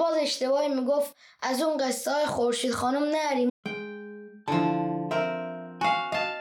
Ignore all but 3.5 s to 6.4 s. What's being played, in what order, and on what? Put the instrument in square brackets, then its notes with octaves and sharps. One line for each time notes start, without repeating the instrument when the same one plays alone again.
[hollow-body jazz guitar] G#3 [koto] G5
[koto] D3 F3 [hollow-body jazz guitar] E4 A5
[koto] C4 A#4 [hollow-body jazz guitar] E5
[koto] F#4 F5 [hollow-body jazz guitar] G#5
[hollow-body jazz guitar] D#5 [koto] F5 A5